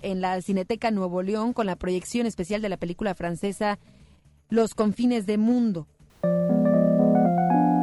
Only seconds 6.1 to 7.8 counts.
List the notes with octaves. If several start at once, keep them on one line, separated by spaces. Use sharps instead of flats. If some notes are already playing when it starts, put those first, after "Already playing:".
F3 D5
G#3 B3
D5
F3 D#5
G#3 B3
F#5
F3 F5
F#5
B3 D4 G#5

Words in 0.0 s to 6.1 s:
en la Cineteca Nuevo León con la proyección especial de la película francesa los confines de mundo.